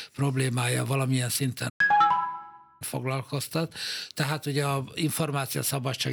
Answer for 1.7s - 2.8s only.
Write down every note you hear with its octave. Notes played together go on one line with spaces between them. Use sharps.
G#6
G#5
E6
B5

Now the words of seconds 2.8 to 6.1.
foglalkoztat. Tehát ugye a információszabadság